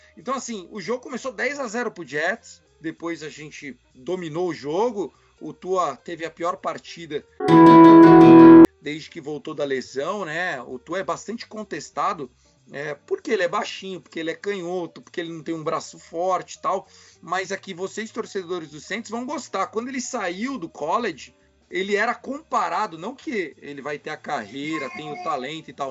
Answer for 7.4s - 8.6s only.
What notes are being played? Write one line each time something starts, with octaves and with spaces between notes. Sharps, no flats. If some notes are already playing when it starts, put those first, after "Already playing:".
Already playing: C#4 F#4 G#4
E3 E4
C#4 E4
G#3 E4
E3 F#4
B2 E4
C#4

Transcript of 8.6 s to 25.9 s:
desde que voltou da lesão, né? O Tua é bastante contestado é, porque ele é baixinho, porque ele é canhoto, porque ele não tem um braço forte e tal. Mas aqui vocês, torcedores do Saints, vão gostar. Quando ele saiu do college, ele era comparado, não que ele vai ter a carreira, tem o talento e tal,